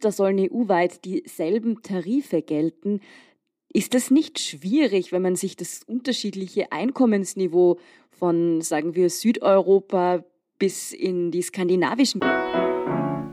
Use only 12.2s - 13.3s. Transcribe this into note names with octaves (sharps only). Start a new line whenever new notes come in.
F#3 B3 E4 F#4
F#3 B3 E4
D3 F3 A3 C#4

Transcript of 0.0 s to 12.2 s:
da sollen EU-weit dieselben Tarife gelten. Ist das nicht schwierig, wenn man sich das unterschiedliche Einkommensniveau von, sagen wir, Südeuropa bis in die skandinavischen